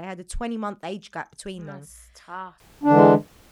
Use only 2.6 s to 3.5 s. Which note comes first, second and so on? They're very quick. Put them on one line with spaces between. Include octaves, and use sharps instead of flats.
D4 D3 E3 G#3